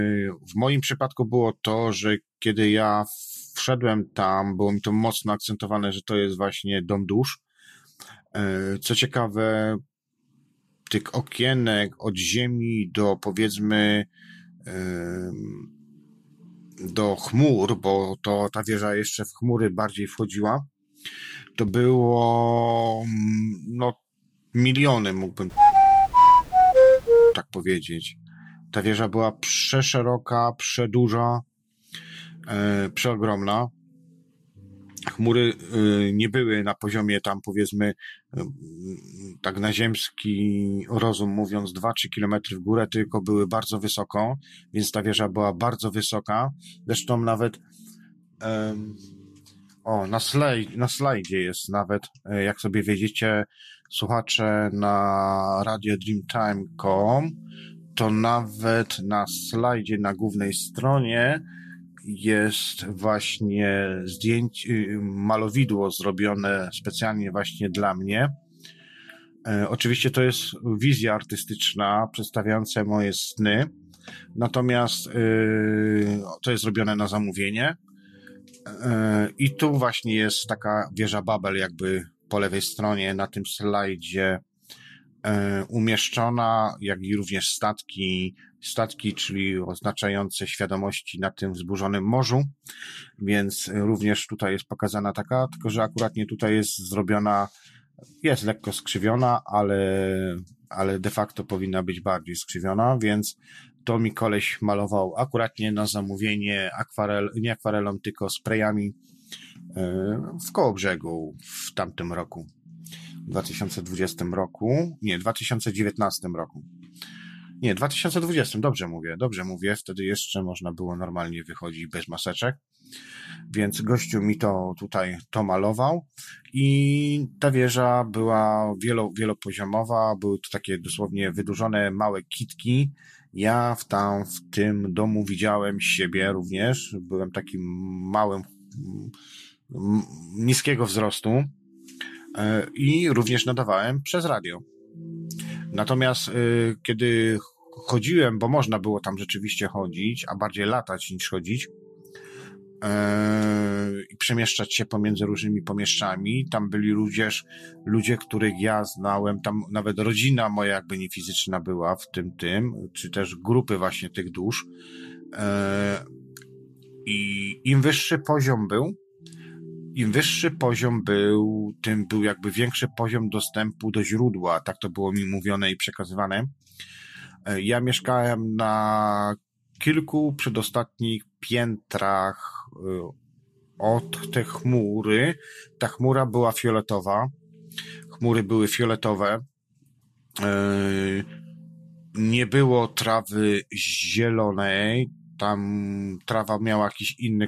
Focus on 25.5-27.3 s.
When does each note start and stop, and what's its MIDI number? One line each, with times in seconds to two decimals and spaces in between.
25.58 25.72 80
25.74 26.05 79
26.14 26.38 83
26.53 26.71 78
26.74 26.94 72
27.08 27.29 70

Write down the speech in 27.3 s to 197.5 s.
tak powiedzieć. Ta wieża była przeszeroka, przeduża, e, przeogromna. Chmury e, nie były na poziomie tam powiedzmy e, tak na ziemski rozum mówiąc 2-3 kilometry w górę, tylko były bardzo wysoko, więc ta wieża była bardzo wysoka. Zresztą nawet o, na, slajd, na slajdzie jest nawet, e, jak sobie wiedzicie, słuchacze na radio dreamtime.com, to nawet na slajdzie na głównej stronie jest właśnie zdjęcie, y, malowidło zrobione specjalnie właśnie dla mnie. E, oczywiście to jest wizja artystyczna przedstawiająca moje sny, natomiast y, to jest zrobione na zamówienie. E, I tu właśnie jest taka wieża Babel, jakby po lewej stronie na tym slajdzie umieszczona, jak i również statki, statki, czyli oznaczające świadomości na tym wzburzonym morzu, więc również tutaj jest pokazana taka, tylko że akurat nie tutaj jest zrobiona, jest lekko skrzywiona, ale, ale de facto powinna być bardziej skrzywiona, więc to mi koleś malował akurat nie na zamówienie akwarel, nie akwarelą, tylko sprayami e, w koło brzegu w tamtym roku. W 2020 roku, nie, 2019 roku. Nie, 2020, dobrze mówię, dobrze mówię, wtedy jeszcze można było normalnie wychodzić bez maseczek, więc gościu mi to tutaj to malował. I ta wieża była wielo, wielopoziomowa, były to takie dosłownie wydłużone małe kitki, ja w tam, w tym domu widziałem siebie również. Byłem takim małym, niskiego wzrostu i również nadawałem przez radio. Natomiast e, kiedy chodziłem, bo można było tam rzeczywiście chodzić, a bardziej latać niż chodzić, e, i przemieszczać się pomiędzy różnymi pomieszczami. Tam byli ludzie, ludzie, których ja znałem, tam nawet rodzina moja jakby nie fizyczna była w tym tym, czy też grupy właśnie tych dusz. E, I im wyższy poziom był, im wyższy poziom był, tym był jakby większy poziom dostępu do źródła. Tak to było mi mówione i przekazywane. E, ja mieszkałem na kilku przedostatnich piętrach e, od te chmury. Ta chmura była fioletowa. Chmury były fioletowe. E, nie było trawy zielonej. Tam trawa miała jakiś inny